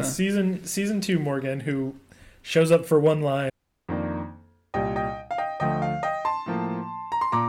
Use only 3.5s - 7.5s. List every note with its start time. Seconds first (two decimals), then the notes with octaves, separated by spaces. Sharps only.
3.89 F2 D#3 A#3 D4
4.74 C2 A#2 G3 D#5 G5
4.96 D#5 G5
5.31 F5
5.38 D#5 G5
5.60 D2 D3 F3 A3 D#5 G5
5.82 F5
6.03 D#5 G5
6.25 A5 C6
6.46 A2 F3 A#3
7.12 A#5
7.21 C6
7.32 A#2 A#5 D6